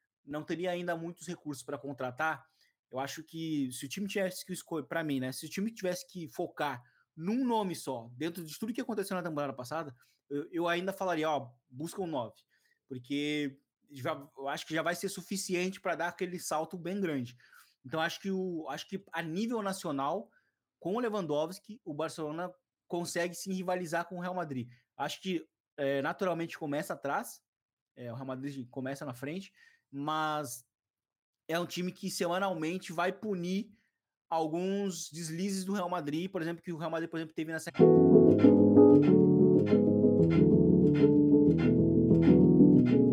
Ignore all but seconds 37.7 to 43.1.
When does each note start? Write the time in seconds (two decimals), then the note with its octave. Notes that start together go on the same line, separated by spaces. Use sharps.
37.79 E3 B3 F#4 A4
37.95 F#2
38.11 E3 B3 F#4 A4
38.27 G#2
38.43 G#3 B3 D4 G#4
38.59 G#2
38.75 G#3 B3 D4 G#4
38.91 D3
39.07 F#3 A3
39.23 D3
39.39 F#3 A3
39.55 G#2
39.71 G#3 B3
39.87 G#2
40.03 G#3 B3
40.19 E2
40.35 D3 F#3 A3
40.51 E2
40.66 D3 F#3 A3
40.82 D3
40.99 G#3 D4 A4
41.15 D3
41.30 G#3 D4 A4
41.47 E2
41.62 B2 A3
41.78 E2
41.95 B2 A3
42.10 E2
42.26 D3 F#3 B3 D4
42.43 E2
42.58 D3 F#3 B3 D4
42.74 B2
42.90 A3 C#4 G#4